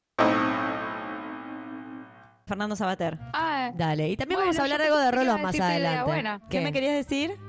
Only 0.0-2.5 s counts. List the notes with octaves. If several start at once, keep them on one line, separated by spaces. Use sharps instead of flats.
B1 A2 C4 D#4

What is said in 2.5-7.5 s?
Fernando Sabater? Ah, Dale, y también Bueno, vamos a hablar yo algo de rolos más idea, adelante. bueno. ¿Qué, me querías decir?